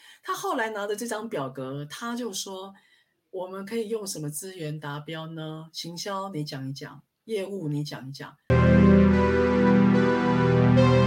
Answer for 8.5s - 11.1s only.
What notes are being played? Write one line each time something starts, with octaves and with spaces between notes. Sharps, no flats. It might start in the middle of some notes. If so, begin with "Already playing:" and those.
Already playing: E2 B2 G3 C5
B4
B4
C5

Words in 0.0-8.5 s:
他后来拿着这张表格，他就说。我们可以用什么资源达标呢？行销你讲一讲，业务你讲一讲。